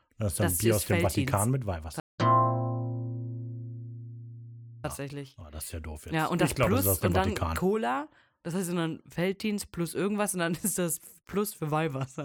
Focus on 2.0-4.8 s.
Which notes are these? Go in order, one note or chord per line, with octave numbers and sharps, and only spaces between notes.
A#2 C4 E4